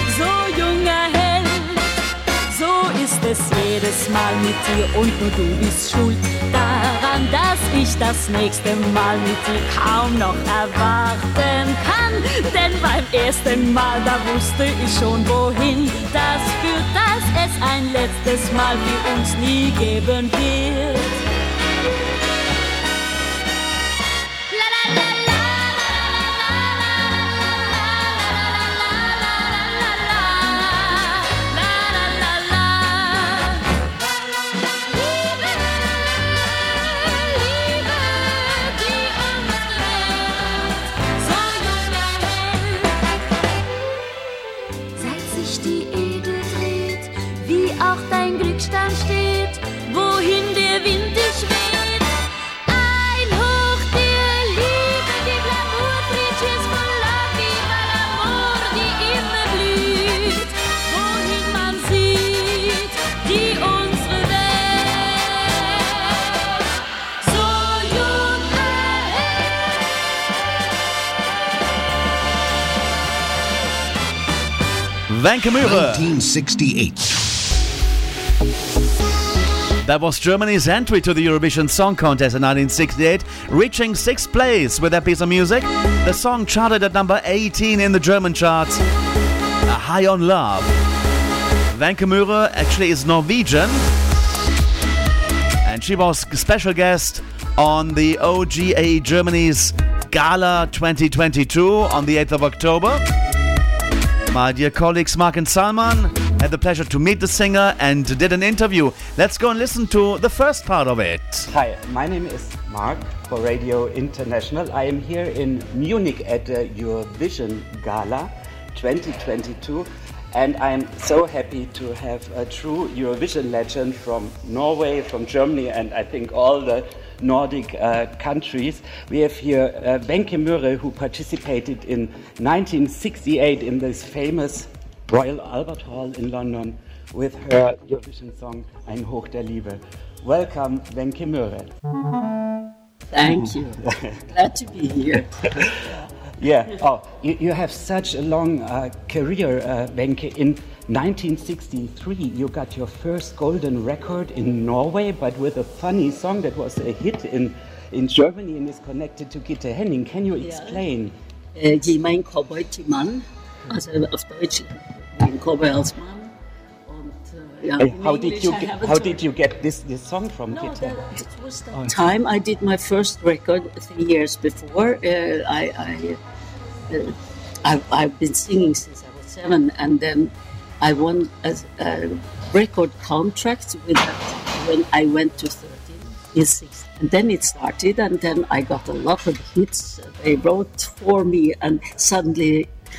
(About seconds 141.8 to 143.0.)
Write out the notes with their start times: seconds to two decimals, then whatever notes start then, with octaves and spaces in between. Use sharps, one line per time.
141.84 D3
141.93 C#4
142.03 D3
142.12 B3
142.21 A3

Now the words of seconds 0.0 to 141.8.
so jung erhält. So ist es jedes Mal mit dir und nur du bist schuld daran, dass ich das nächste Mal mit dir kaum noch erwarten kann. Beim ersten Mal, da wusste ich schon wohin das führt, dass es ein letztes Mal für uns nie geben wird. Wenche Myhre. 1968. That was Germany's entry to the Eurovision Song Contest in 1968, reaching sixth place with that piece of music. The song charted at number 18 in the German charts, uh, High on Love. Wenche Myhre actually is Norwegian, and she was special guest on the OGAE Germany's Gala 2022 on the 8th of October. My dear colleagues Marc and Salman had the pleasure to meet the singer and did an interview. Let's go and listen to the first part of it. Hi, my name is Marc for Radio International. I am here in Munich at the Eurovision Gala 2022 and I'm so happy to have a true Eurovision legend from Norway, from Germany and I think all the Nordic uh, countries. We have here uh, Wenche Myhre who participated in 1968 in this famous Royal Albert Hall in London with her Eurovision song Ein Hoch der Liebe. Welcome, Wenche Myhre.